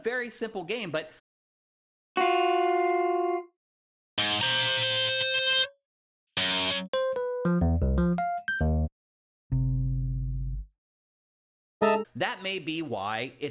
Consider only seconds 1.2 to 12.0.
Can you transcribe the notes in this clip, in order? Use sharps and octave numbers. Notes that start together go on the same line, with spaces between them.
F4 F#4
G#2
C5 A#5
F#2
C5
B4
F3
E2
C2
F3
F5
G6
D#2
G1 C3
G#3 A4 D#5 E5 A5 A#5